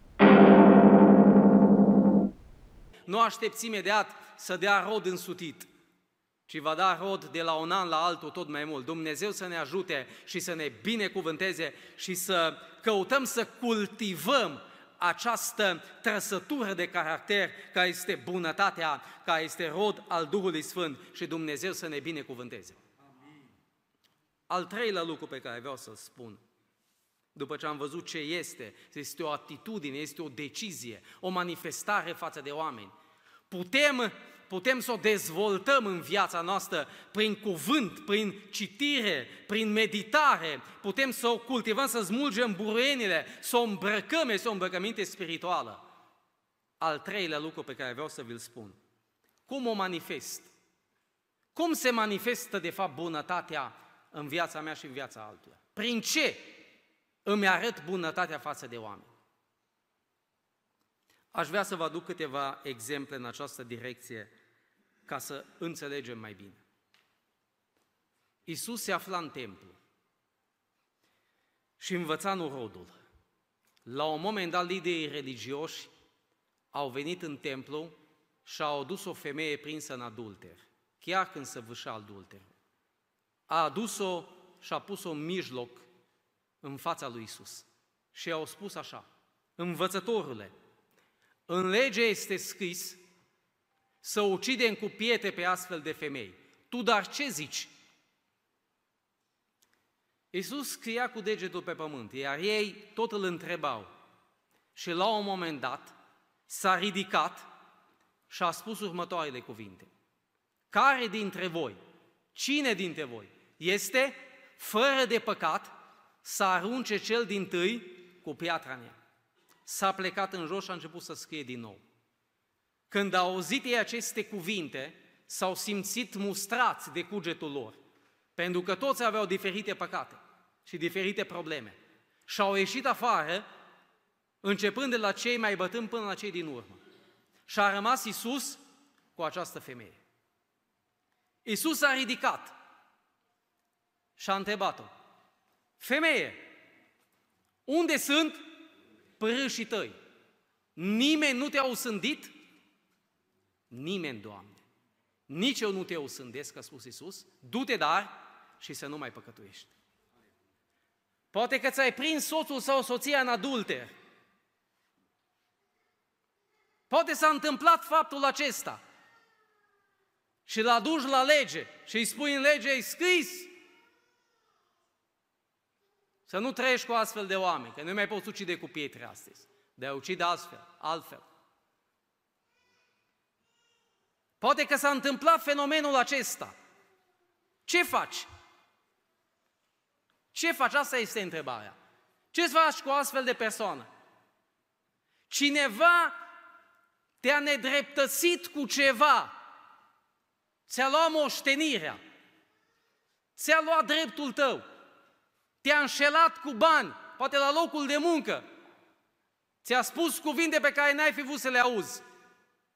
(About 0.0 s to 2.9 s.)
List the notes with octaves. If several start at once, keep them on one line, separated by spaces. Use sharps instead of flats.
E2 G#2 D#3 G3 C4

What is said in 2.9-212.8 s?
Nu aștepți imediat să dea rod însutit ci va da rod de la un an la altul tot mai mult. Dumnezeu să ne ajute și să ne binecuvânteze și să căutăm să cultivăm această trăsătură de caracter care este bunătatea, care este rod al Duhului Sfânt și Dumnezeu să ne binecuvânteze. Amin. Al treilea lucru pe care vreau să-l spun, după ce am văzut ce este, este o atitudine, este o decizie, o manifestare față de oameni. Putem putem să o dezvoltăm în viața noastră prin cuvânt, prin citire, prin meditare, putem să o cultivăm, să smulgem buruienile, să o îmbrăcăm, este o îmbrăcăminte spirituală. Al treilea lucru pe care vreau să vi-l spun. Cum o manifest? Cum se manifestă, de fapt, bunătatea în viața mea și în viața altuia? Prin ce îmi arăt bunătatea față de oameni? Aș vrea să vă aduc câteva exemple în această direcție ca să înțelegem mai bine. Isus se afla în templu și învăța norodul. La un moment dat, liderii religioși au venit în templu și au adus o femeie prinsă în adulter, chiar când se vâșea adulter. A adus-o și a pus-o în mijloc, în fața lui Isus. Și au spus așa, învățătorule, în lege este scris să ucidem cu pietre pe astfel de femei. Tu dar ce zici? Iisus scria cu degetul pe pământ, iar ei tot îl întrebau. Și la un moment dat s-a ridicat și a spus următoarele cuvinte. Care dintre voi, cine dintre voi este fără de păcat să arunce cel din tâi cu piatra în ea? S-a plecat în jos și a început să scrie din nou. Când au auzit ei aceste cuvinte, s-au simțit mustrați de cugetul lor, pentru că toți aveau diferite păcate și diferite probleme. Și au ieșit afară, începând de la cei mai bătâni până la cei din urmă. Și a rămas Isus cu această femeie. Isus a ridicat și a întrebat-o, Femeie, unde sunt părâșii tăi? Nimeni nu te-a usândit? Nimeni, Doamne. Nici eu nu te osândesc, a spus Iisus, du-te dar și să nu mai păcătuiești. Poate că ți-ai prins soțul sau soția în adulter. Poate s-a întâmplat faptul acesta. Și l aduci la lege și îi spui în lege, ai scris să nu trăiești cu astfel de oameni, că nu mai poți ucide cu pietre astăzi, de a ucide altfel, altfel. Poate că s-a întâmplat fenomenul acesta. Ce faci? Ce faci? Asta este întrebarea. Ce faci cu astfel de persoană? Cineva te-a nedreptățit cu ceva, ți-a luat moștenirea, ți-a luat dreptul tău, te-a înșelat cu bani, poate la locul de muncă, ți-a spus cuvinte pe care n-ai fi vrut să le auzi.